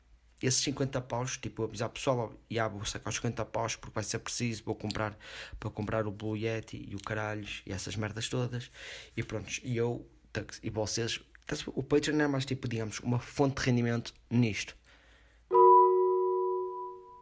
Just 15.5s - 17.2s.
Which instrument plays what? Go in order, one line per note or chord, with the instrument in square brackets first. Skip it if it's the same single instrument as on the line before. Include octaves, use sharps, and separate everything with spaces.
[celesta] F#4 A#4 B5